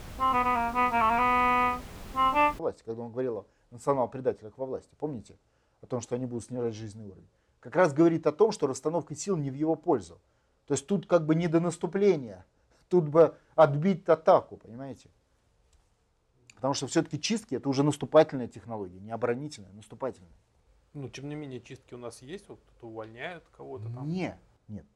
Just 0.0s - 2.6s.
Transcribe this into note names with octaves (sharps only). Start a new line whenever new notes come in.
C4
B3
B3
A#3
B3
A#3
A3
A#3
B3
C4
D4